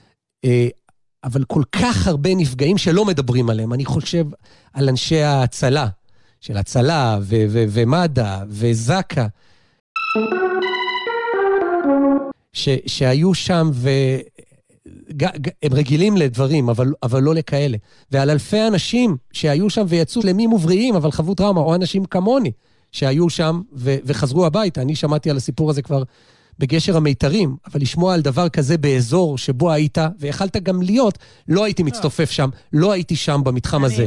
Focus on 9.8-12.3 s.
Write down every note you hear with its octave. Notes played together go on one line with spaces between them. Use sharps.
E6
A3
F#4
B5
A#4
G4
F4
C#4